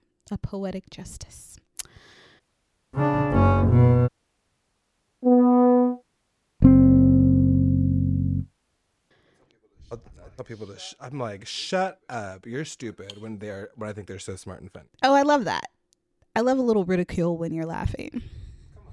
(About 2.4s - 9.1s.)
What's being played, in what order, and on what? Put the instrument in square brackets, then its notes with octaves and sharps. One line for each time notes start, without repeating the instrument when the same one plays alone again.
[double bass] C#3 D4
F#1 C#4
B2
[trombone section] B3
[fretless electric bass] F#1 C4